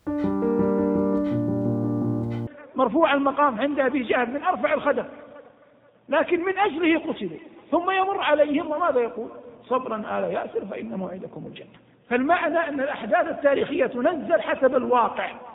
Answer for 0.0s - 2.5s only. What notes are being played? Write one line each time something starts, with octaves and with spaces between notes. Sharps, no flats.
D4
G3
A#3
G3
D4
G3
D4
A#2
G3
A#2
D4
A#2
D4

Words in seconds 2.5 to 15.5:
مرفوع المقام عند أبي جهل من أرفع الخدم. لكن من أجله قتلوا. ثم يمر عليهم وماذا يقول؟ صبرا آل ياسر فإن موعدكم الجنة. فالمعنى أن الأحداث التاريخية تنزل حسب الواقع